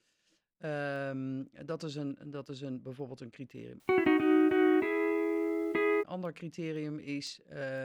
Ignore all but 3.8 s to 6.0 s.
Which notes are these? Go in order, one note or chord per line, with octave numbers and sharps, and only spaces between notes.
F#4
E4
D#4 F#4
D#4 F#4
D#4 F#4
E4 G#4
E4 G#4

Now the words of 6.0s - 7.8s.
Ander criterium is,